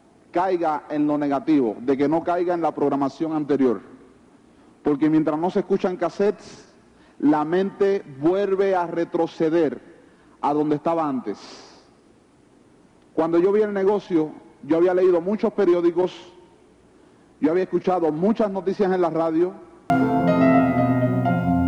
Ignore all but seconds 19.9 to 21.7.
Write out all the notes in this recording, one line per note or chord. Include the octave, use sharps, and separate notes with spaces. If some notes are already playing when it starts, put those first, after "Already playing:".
Already playing: C3 E3 F5
A3
F3
D#5
C3 E5
B2 F5
B2
D#5
B2
F#3 D#5
F3 F5
F2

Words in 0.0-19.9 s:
caiga en lo negativo, de que no caiga en la programación anterior. Porque mientras no se escuchan cassettes, la mente vuelve a retroceder a donde estaba antes. Cuando yo vi el negocio, yo había leído muchos periódicos, yo había escuchado muchas noticias en la radio,